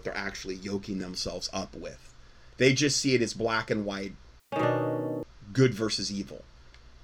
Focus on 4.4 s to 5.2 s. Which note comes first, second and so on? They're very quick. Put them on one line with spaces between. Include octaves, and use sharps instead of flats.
C#4 D#3 B2 D4